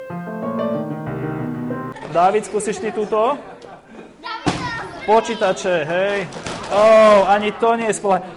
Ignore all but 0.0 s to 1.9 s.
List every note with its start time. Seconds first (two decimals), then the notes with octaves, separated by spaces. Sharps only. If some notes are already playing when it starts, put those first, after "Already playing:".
Already playing: C5
0.10 F3
0.27 A3
0.42 A#2 C#5
0.58 A3 D5
0.75 D#3
0.90 D#3
1.06 C2
1.22 D#3
1.39 B2
1.54 B2
1.70 C4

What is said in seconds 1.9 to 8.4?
Dávid, skúsiš ty túto? Počítače, hej. Oh, ani to nie je spolahlivé.